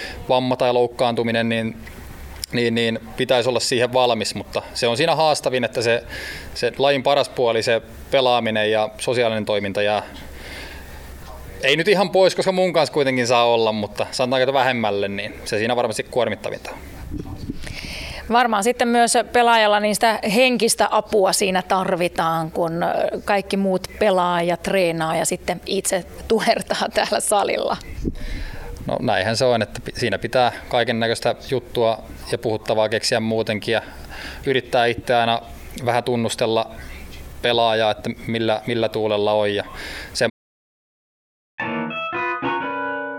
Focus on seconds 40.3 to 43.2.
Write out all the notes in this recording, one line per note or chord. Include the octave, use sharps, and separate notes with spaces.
D#3 E3 A#3 C#5 A5
E5
F4 B4 D#6
C#4 F4 B4 A#5 C#6
C#4 A#4 B4 D5 B5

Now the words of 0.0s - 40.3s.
vamma tai loukkaantuminen, niin niin, niin pitäisi olla siihen valmis, mutta se on siinä haastavin, että se, se lajin paras puoli, se pelaaminen ja sosiaalinen toiminta jää ei nyt ihan pois, koska mun kanssa kuitenkin saa olla, mutta sanotaanko että vähemmälle, niin se siinä varmasti kuormittavinta Varmaan sitten myös pelaajalla sitä henkistä apua siinä tarvitaan, kun kaikki muut pelaa ja treenaa ja sitten itse tuhertaa täällä salilla. No näinhän se on, että siinä pitää kaiken näköistä juttua ja puhuttavaa keksiä muutenkin ja yrittää itse aina vähän tunnustella pelaajaa, että millä, millä tuulella on ja sen